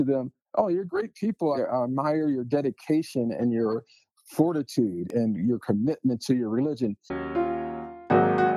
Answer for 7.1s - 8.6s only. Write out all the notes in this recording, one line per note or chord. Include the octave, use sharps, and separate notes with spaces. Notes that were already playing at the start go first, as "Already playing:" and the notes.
Already playing: D#2 F#3 C#4
F4
G#1 G#2 F#3 A#3 F#4
F#4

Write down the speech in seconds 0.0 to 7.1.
them, Oh, you're great people. I admire your dedication and your fortitude and your commitment to your religion.